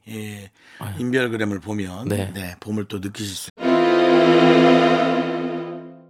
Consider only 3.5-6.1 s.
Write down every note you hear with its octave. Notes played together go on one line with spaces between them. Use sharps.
E3 C4 E4 F4 A4 D#5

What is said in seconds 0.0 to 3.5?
예, 인별그램을 보면 네. 네. 봄을 또 느끼실 수